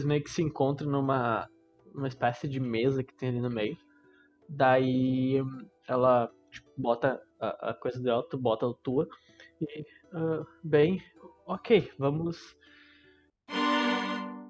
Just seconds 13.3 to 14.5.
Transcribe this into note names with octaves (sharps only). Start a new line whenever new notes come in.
G3 B3 D4 A#4 C6